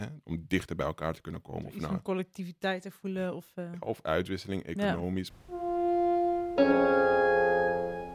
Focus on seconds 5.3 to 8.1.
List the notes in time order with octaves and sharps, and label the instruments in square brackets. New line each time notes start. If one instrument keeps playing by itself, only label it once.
[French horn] F4
[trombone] F2 [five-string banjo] C#4 [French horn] G#4 [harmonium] G#5